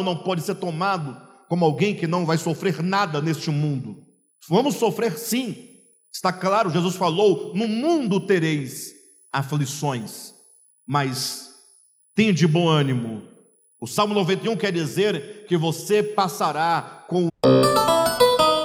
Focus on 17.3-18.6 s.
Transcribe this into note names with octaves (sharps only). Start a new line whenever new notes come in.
C2
D5
A4
E4
F#5
B4
D#4